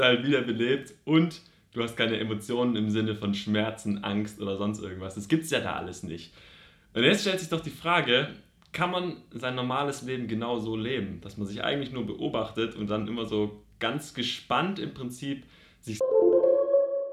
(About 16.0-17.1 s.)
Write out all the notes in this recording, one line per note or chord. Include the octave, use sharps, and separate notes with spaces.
C5
A4
F4
C5
C#5